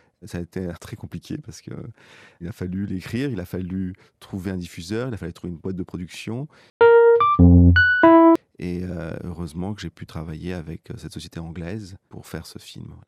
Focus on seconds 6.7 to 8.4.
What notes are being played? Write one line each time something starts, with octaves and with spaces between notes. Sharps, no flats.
A#4
D6
F2
F#6
E4